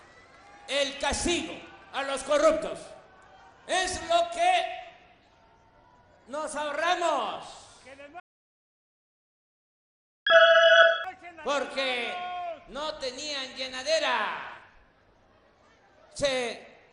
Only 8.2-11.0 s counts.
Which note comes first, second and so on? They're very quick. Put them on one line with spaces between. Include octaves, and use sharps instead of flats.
G#6 E5 F#6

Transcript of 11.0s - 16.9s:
porque no tenían llenadera. Se